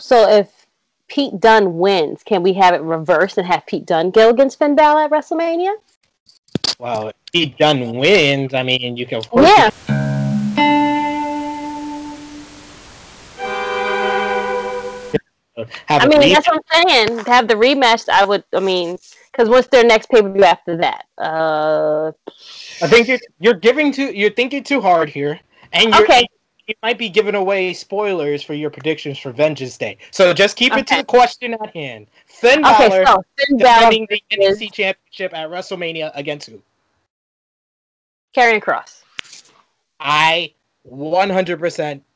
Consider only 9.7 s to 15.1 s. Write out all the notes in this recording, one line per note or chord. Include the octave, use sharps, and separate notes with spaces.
C#2
D4
G#3 G4 B4 G5